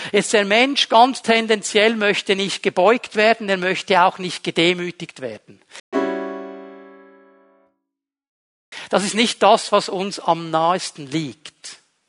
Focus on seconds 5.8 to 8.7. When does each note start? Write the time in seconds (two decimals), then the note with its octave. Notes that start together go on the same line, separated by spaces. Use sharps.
5.93 G3 C#4 E4 F#4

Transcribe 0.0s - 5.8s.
Jetzt der Mensch ganz tendenziell möchte nicht gebeugt werden, er möchte auch nicht gedemütigt werden.